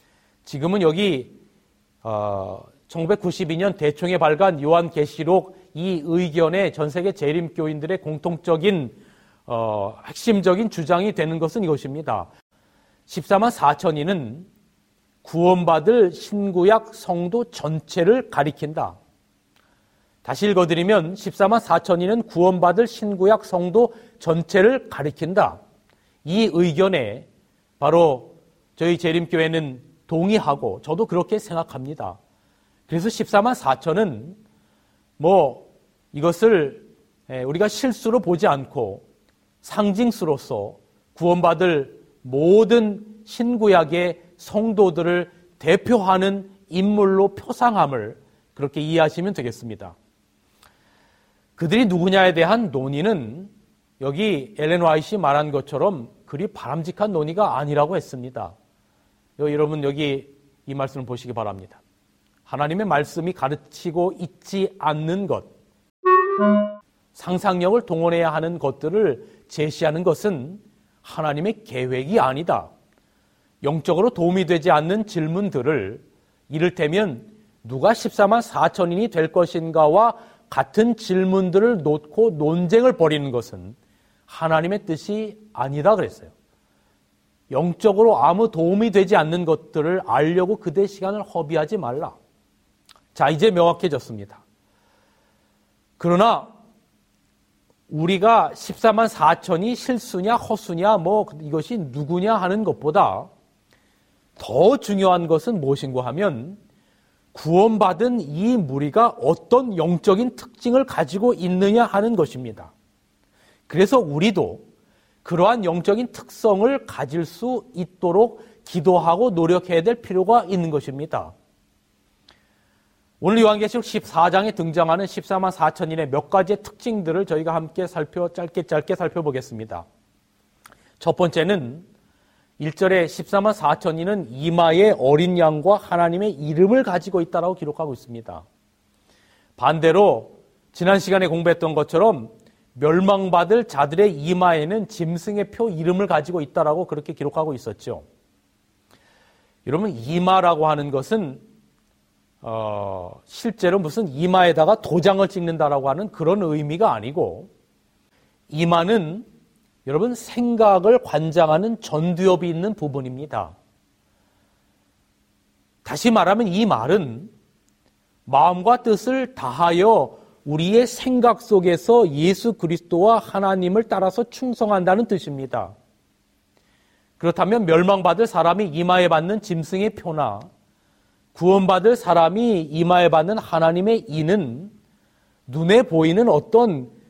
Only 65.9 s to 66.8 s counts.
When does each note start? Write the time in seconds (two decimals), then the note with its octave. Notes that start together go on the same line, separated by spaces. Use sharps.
66.06 F#4
66.17 G4
66.28 G4
66.39 G#3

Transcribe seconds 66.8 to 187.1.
상상력을 동원해야 하는 것들을 제시하는 것은 하나님의 계획이 아니다. 영적으로 도움이 되지 않는 질문들을 이를테면 누가 14만 4천인이 될 것인가와 같은 질문들을 놓고 논쟁을 벌이는 것은 하나님의 뜻이 아니다 그랬어요. 영적으로 아무 도움이 되지 않는 것들을 알려고 그대 시간을 허비하지 말라. 자, 이제 명확해졌습니다. 그러나 우리가 14만 4천이 실수냐 허수냐 뭐 이것이 누구냐 하는 것보다 더 중요한 것은 무엇인가 하면 구원받은 이 무리가 어떤 영적인 특징을 가지고 있느냐 하는 것입니다. 그래서 우리도 그러한 영적인 특성을 가질 수 있도록 기도하고 노력해야 될 필요가 있는 것입니다. 오늘 요한계시록 14장에 등장하는 14만 4천인의 몇 가지의 특징들을 저희가 함께 살펴 짧게 짧게 살펴보겠습니다. 첫 번째는 1절에 14만 4천이는 이마에 어린 양과 하나님의 이름을 가지고 있다라고 기록하고 있습니다. 반대로 지난 시간에 공부했던 것처럼 멸망받을 자들의 이마에는 짐승의 표 이름을 가지고 있다라고 그렇게 기록하고 있었죠. 여러분 이마라고 하는 것은 어, 실제로 무슨 이마에다가 도장을 찍는다라고 하는 그런 의미가 아니고 이마는 여러분 생각을 관장하는 전두엽이 있는 부분입니다. 다시 말하면 이 말은 마음과 뜻을 다하여 우리의 생각 속에서 예수 그리스도와 하나님을 따라서 충성한다는 뜻입니다. 그렇다면 멸망받을 사람이 이마에 받는 짐승의 표나 구원받을 사람이 이마에 받는 하나님의 이는 눈에 보이는 어떤